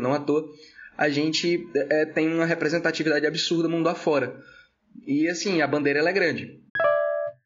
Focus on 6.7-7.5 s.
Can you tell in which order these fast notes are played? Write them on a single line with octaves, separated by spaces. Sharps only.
G#6 E5 D5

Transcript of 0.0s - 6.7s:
Não à toa, a gente é, tem uma representatividade absurda mundo afora. E assim, a bandeira é grande.